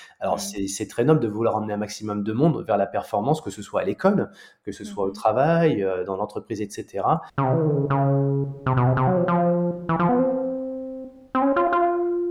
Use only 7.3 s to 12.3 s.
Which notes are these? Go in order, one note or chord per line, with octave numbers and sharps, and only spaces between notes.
C#3
C3
E3
D#3
D3
C#3
C#3
C3
B2
C3
C3
F#3
F3
F3
E3
F3
B3
C4
C4
C#4
F4
F4